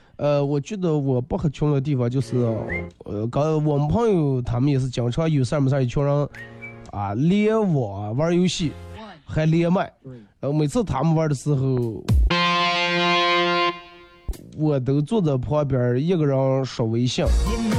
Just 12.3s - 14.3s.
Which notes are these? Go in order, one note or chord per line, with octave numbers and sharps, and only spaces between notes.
F4 C5